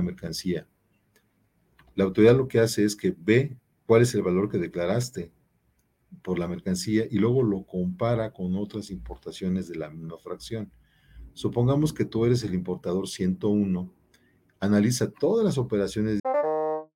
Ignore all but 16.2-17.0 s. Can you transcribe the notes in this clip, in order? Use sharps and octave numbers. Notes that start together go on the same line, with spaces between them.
C4
D4
D#3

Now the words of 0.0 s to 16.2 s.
mercancía, la autoridad lo que hace es que ve cuál es el valor que declaraste por la mercancía y luego lo compara con otras importaciones de la misma fracción. Supongamos que tú eres el importador 101, analiza todas las operaciones,